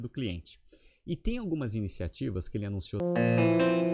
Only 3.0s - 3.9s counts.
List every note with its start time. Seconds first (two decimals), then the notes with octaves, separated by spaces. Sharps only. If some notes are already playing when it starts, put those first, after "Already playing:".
Already playing: F3
3.16 A#2
3.38 E3
3.60 C4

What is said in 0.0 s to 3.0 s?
do cliente. E tem algumas iniciativas que ele anunciou